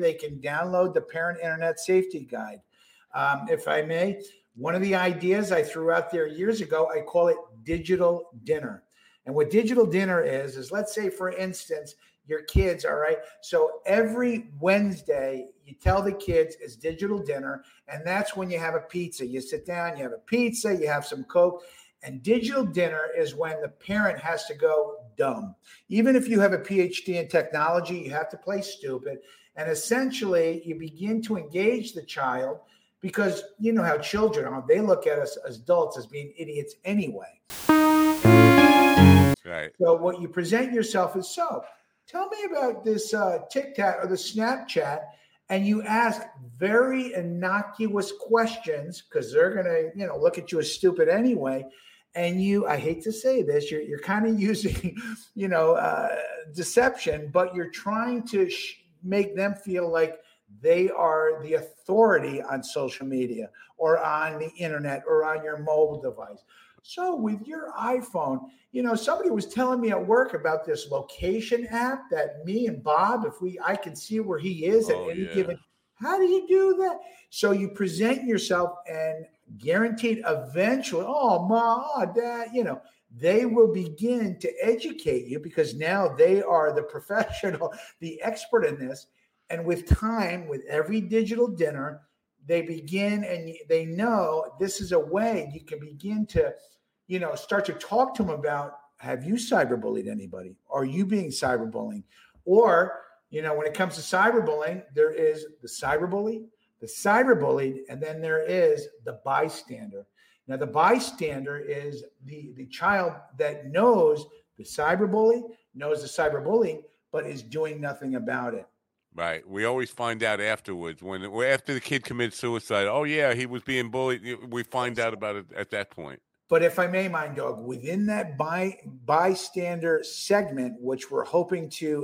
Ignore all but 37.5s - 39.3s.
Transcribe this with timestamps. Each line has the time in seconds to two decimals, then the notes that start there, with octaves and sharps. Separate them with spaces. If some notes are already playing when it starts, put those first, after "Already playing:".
37.69 D#4
38.25 A2 C#4 F4
38.58 D4 G#5
38.97 F#2 C#3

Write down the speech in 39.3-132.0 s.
Right. So what you present yourself is so. Tell me about this uh, TikTok or the Snapchat, and you ask very innocuous questions because they're gonna, you know, look at you as stupid anyway. And you, I hate to say this, you're you're kind of using, you know, uh, deception, but you're trying to sh- make them feel like they are the authority on social media or on the internet or on your mobile device. So with your iPhone, you know, somebody was telling me at work about this location app that me and Bob, if we I can see where he is Oh, at any yeah. given. How do you do that? So you present yourself and guaranteed eventually, oh ma, oh, dad, you know, they will begin to educate you because now they are the professional, the expert in this. And with time, with every digital dinner, they begin and they know this is a way you can begin to, you know, start to talk to them about have you cyberbullied anybody? Are you being cyberbullying? Or, you know, when it comes to cyberbullying, there is the cyberbully, the cyberbullied, and then there is the bystander. Now, the bystander is the, the child that knows the cyberbully, knows the cyberbullying, but is doing nothing about it. Right. We always find out afterwards when after the kid commits suicide. Oh yeah, he was being bullied. We find out about it at that point. But if I may, mind dog, within that by, bystander segment, which we're hoping to